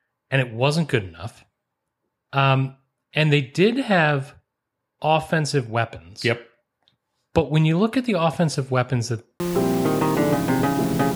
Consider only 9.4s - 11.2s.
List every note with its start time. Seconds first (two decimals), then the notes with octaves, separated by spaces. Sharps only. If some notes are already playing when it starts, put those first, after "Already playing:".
Already playing: F3
9.55 A#2 G3 C4 E4 G4
9.85 D#3
10.01 D#3
10.17 A#1 G#2 D3 E3 G#3
10.32 C#3
10.48 C3
10.63 C#3
10.78 F2 C3 E3 A3 C4
10.99 C#3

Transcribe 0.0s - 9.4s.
and it wasn't good enough. Um, and they did have offensive weapons. Yep. But when you look at the offensive weapons that